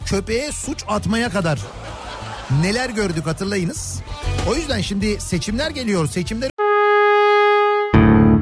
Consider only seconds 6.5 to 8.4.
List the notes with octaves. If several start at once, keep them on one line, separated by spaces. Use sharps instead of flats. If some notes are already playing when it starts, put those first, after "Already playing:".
G#4
F#1 D2 A2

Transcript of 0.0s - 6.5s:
köpeğe suç atmaya kadar neler gördük hatırlayınız. O yüzden şimdi seçimler geliyor. Seçimler